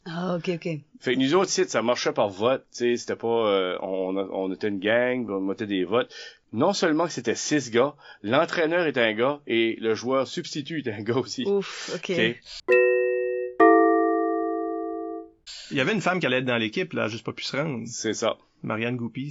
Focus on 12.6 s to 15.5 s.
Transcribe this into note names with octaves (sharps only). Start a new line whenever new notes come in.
F#4 B4 A#6 E7
E4 G4 A4 F5 D6 A#6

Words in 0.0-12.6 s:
Ah, ok, ok. Fait que nous autres, ça marchait par vote, tu sais, c'était pas, euh, on, on était une gang, on mettait des votes. Non seulement que c'était six gars, l'entraîneur était un gars et le joueur substitut était un gars aussi. Ouf, ok. Ok,